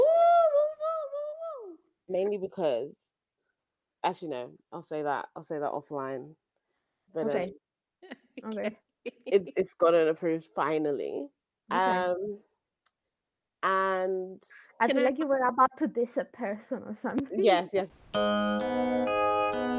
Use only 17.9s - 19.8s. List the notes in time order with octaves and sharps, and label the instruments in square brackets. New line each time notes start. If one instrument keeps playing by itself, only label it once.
[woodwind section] G#2 [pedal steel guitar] G#3
[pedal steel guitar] B3
G#4
B3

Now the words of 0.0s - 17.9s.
woo, woo, woo, Mainly because actually no, I'll say that. I'll say that offline. But Okay. um, woo. Okay. it's it's gotten approved finally. Okay. Um and I feel I- like you were about to diss a person or something. yes, yes